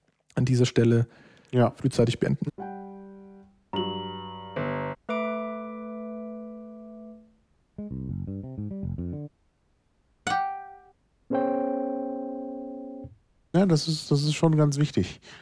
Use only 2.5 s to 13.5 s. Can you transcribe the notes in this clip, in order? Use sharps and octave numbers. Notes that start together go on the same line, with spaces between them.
G3 F#5 G5
G2 F#3 A#5 F#7
G1
A3 B4 E5 D6 D7
G#3
C2
F#1
G2
C3
G#2
G3
F1
F2
D3
G4 F#5
B3 C#4 G#4 C5 C#5 G5